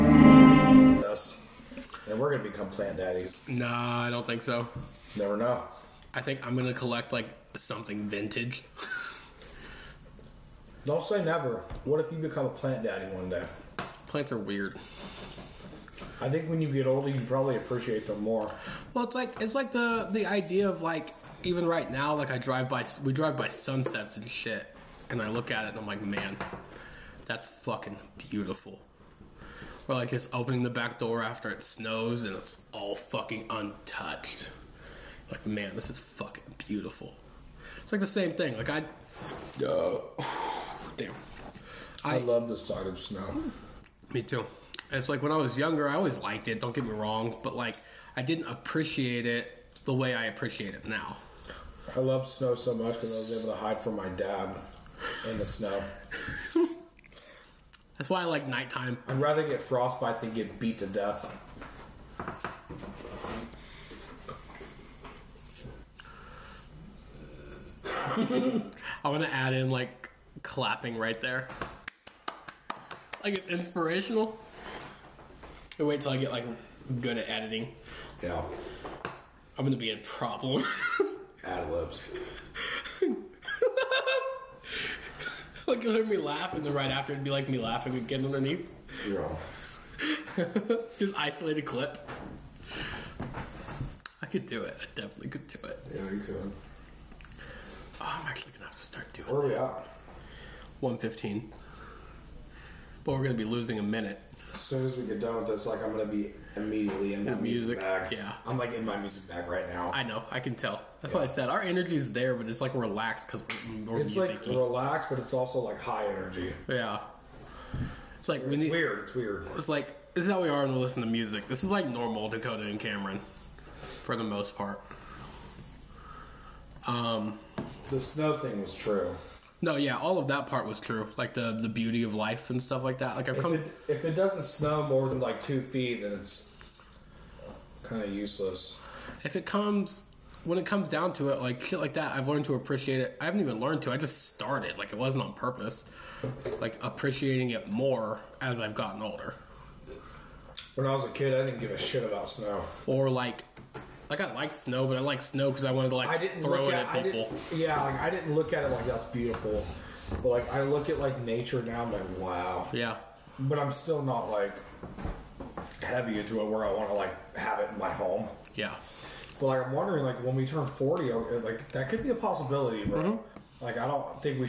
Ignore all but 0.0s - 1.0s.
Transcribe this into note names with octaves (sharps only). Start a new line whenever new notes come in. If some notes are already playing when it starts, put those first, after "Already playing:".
Already playing: D#2 D3 G#3
C4